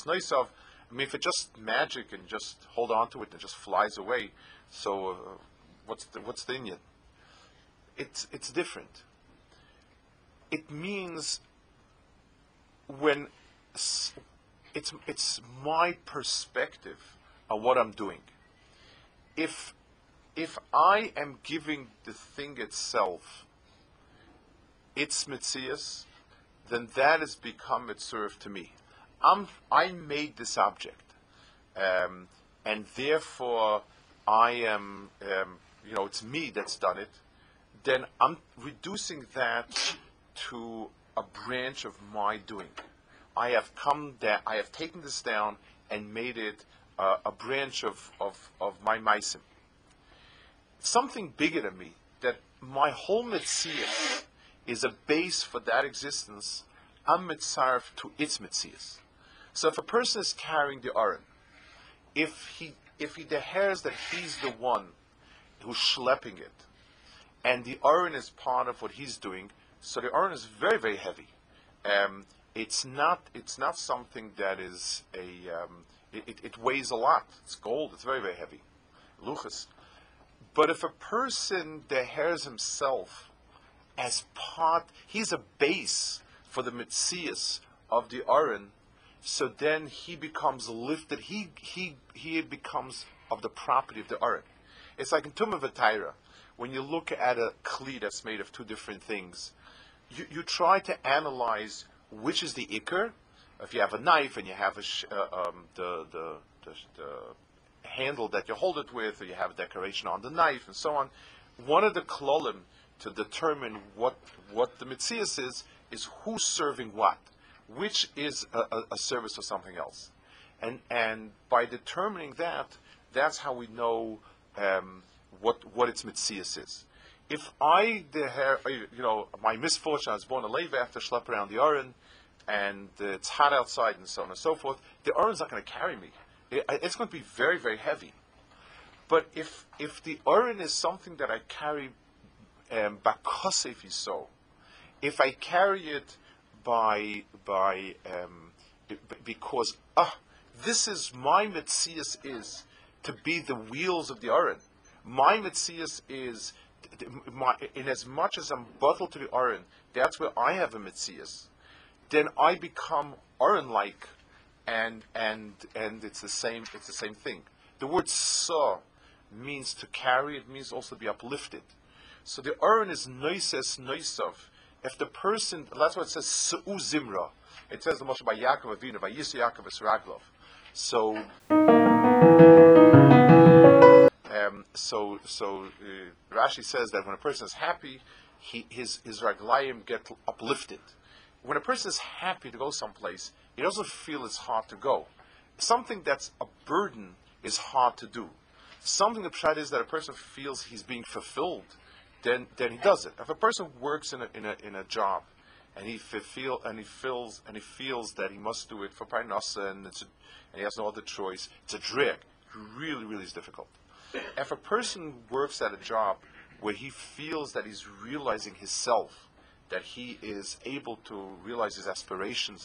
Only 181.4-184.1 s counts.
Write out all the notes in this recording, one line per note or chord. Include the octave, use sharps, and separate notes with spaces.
D#4
A#3
A#3
B3
E3
E3
E3
D#4
C#3
B3
E3
E3
C#4
B4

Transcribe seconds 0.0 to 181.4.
Noisov. I mean, if it's just magic and just hold on to it and just flies away, so uh, what's the, what's the inyan? It's it's different. it means when it's it's my perspective of what I'm doing. If if I am giving the thing itself its mitzias, then that has become mitzurf to me. I'm, I made this object, um, and therefore I am, um, you know, it's me that's done it. Then I'm reducing that to a branch of my doing. I have come that I have taken this down and made it uh, a branch of, of, of my meisim. Something bigger than me, that my whole mitzvah is a base for that existence, I'm mitzaref to its mitzias. So if a person is carrying the Aron, if he if he deheres that he's the one who's schlepping it, and the Aron is part of what he's doing, so the Aron is very very heavy. Um, it's not it's not something that is a um, it, it, weighs a lot. It's gold. It's very very heavy, luchas. But if a person deheres himself as part, he's a base for the mitzias of the Aron, so then he becomes lifted. He he he becomes of the property of the Aron. It's like in Tumah V'Taira, when you look at a kli that's made of two different things, you, you try to analyze which is the ikr. If you have a knife and you have a sh- uh, um, the, the, the the handle that you hold it with, or you have a decoration on the knife, and so on. One of the klolim to determine what what the mitzias is is who's serving what, which is a, a, a service or something else, and and by determining that, that's how we know um, what what its mitzias is. If I deher, you know, my misfortune, I was born a lave after schlep around the Aron, and uh, it's hot outside and so on and so forth, the Aron's not going to carry me. It, it's going to be very very heavy. But if if the Aron is something that I carry um, bakosef so, if I carry it by by um, because ah, this is my mitzias is to be the wheels of the Aron. My mitzias is my, in as much as I'm bottled to the Aron, that's where I have a mitzias. Then I become Aron-like, and and and it's the same. It's the same thing. The word saw means to carry. It means also to be uplifted. So the Aron is noises noisav. If the person, that's what it says, Su'u Zimra. It says the Moshe by Yaakov Avinu, by Yis Yaakov Esraglov. So,